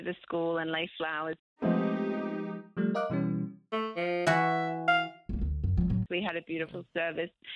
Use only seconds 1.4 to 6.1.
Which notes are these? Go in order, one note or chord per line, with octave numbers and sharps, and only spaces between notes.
F3 G#3 A3 B3 C4 D#4 G4
F3 G3 A3
A#4 D#5 F5 D6 F#6
B2 E3 G3 C#4
A3
F3
E3 F#4 E5
F5
C#2 A#3
D2
F#2
F3 G3
A2 F#3